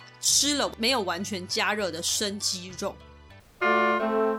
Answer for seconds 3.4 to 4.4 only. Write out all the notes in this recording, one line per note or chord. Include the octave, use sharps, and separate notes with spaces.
A3 F4 F#4 D5
A3 C4